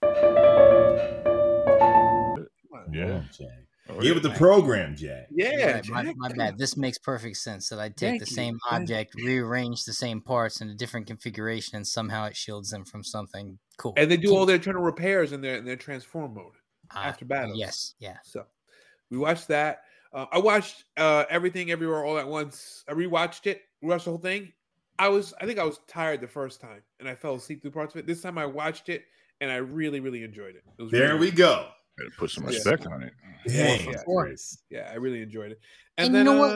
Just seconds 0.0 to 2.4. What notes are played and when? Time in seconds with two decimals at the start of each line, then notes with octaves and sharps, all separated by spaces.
0.03 D5
0.23 D5
0.36 E5
0.43 D5
0.57 C#5
0.71 D5
1.26 D5
1.67 C#5
1.81 A5
1.95 A5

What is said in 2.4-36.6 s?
it. Come on. Yeah. Come on, Jack. Oh, Get with the program, Jack. Yeah, Right, my, Jack. my bad. This makes perfect sense that I take Thank the you. same Thank object, rearrange the same parts in a different configuration, and somehow it shields them from something cool. And they do all their internal repairs in their in their transform mode Ah, after battle. Yes, yeah. So we watched that. Uh, I watched uh, everything everywhere all at once. I rewatched it, watched the whole thing. I was, I think I was tired the first time, and I fell asleep through parts of it. This time I watched it, and I really, really enjoyed it. it was There really we go. Better put some Yeah. respect on it. Dang, Yeah. Chris. Yeah, I really enjoyed it. And And, you know what?